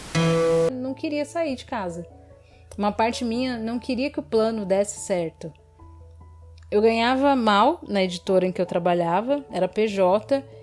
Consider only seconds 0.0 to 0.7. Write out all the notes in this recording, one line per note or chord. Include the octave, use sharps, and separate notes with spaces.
E3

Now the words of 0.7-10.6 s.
não queria sair de casa. Uma parte minha não queria que o plano desse certo. Eu ganhava mal na editora em que eu trabalhava, era PJ,